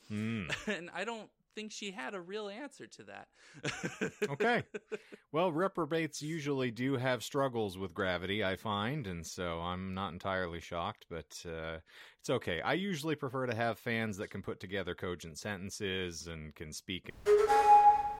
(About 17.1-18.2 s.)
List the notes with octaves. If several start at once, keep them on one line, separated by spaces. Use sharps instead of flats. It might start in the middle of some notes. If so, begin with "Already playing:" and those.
G#4
A4
G#5